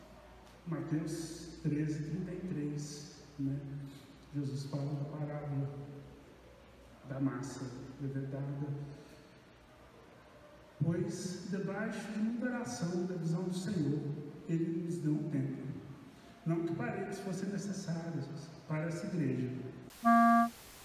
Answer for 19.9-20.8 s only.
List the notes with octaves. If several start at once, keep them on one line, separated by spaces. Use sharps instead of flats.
A#3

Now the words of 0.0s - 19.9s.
Mateus 13, 33, né? Jesus fala da parábola da massa levedada. Pois, debaixo de muita oração da visão do Senhor, Ele nos deu um tempo. Não que paredes fossem necessárias para essa igreja.